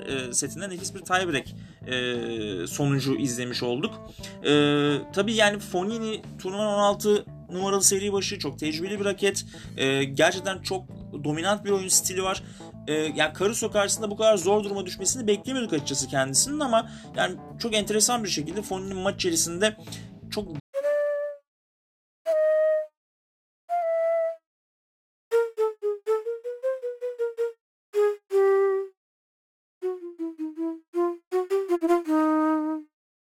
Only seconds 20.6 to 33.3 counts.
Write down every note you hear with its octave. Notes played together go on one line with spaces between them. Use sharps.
C#5
D5
E5
D#5
F5
E5
A#4
A4
G#4
A4
A#4
B4
C5
B4
B4
A#4
A#4
G#4
G4
F#4
F4
E4
D#4
E4
F4
F#4
G4
F4
E4
F4
D#4